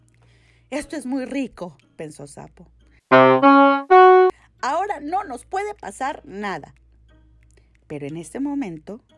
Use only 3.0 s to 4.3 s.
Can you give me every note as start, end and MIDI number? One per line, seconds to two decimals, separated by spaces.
3.12 3.35 48
3.43 3.79 61
3.91 4.27 66